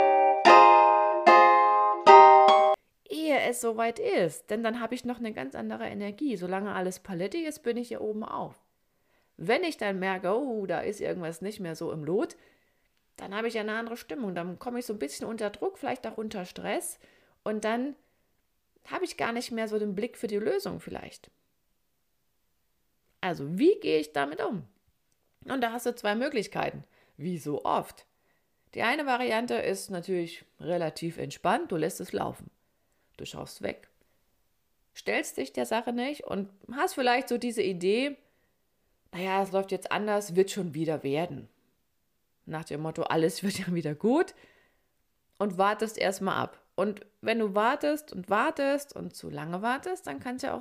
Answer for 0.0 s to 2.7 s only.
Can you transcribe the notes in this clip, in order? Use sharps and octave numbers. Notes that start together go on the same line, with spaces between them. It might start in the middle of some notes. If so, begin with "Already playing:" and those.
Already playing: D#4 G4 C#5
F4 G#4 C5 D#5 A#5
F4 G#4 C5 D#5
G4 C5 D#5 A#5
C#6